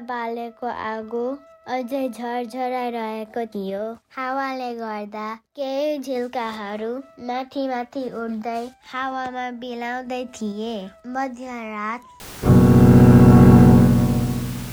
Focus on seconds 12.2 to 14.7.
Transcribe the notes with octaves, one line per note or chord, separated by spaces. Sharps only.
F#1 B2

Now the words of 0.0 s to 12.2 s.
बालेको आगो अझै झरझराइरहेको थियो। हावाले गर्दा केही झिल्काहरू माथि माथि उड्दै हावामा बिलाउँदै थिए। मध्यरात